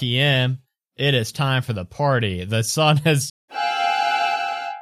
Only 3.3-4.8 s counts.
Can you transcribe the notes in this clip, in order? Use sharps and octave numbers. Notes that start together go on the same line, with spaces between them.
F5 G5 G#5 E6 F#6